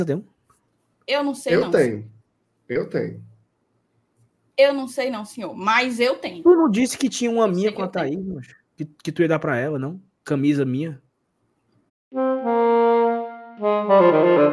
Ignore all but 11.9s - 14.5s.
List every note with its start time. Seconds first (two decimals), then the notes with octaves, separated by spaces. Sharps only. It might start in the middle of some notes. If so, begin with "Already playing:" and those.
12.15 C4
12.43 A#3
13.60 G#3
13.88 G3
14.00 F3
14.12 D#3
14.24 F3
14.37 D3